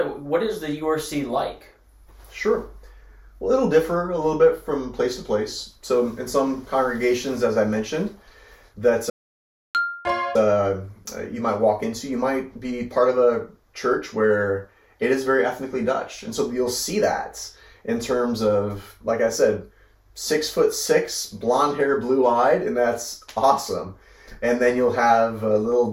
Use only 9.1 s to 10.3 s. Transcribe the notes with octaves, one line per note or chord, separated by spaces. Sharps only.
F6
F4 C#5 C6